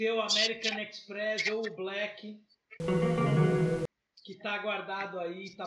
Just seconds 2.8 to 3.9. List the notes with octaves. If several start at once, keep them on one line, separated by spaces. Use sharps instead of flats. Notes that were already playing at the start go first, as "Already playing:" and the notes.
Already playing: E3
F#3
A#3
C#3 A#3
G#3
D#3 F#3
E3
E3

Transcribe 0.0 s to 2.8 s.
teu American Express ou o Black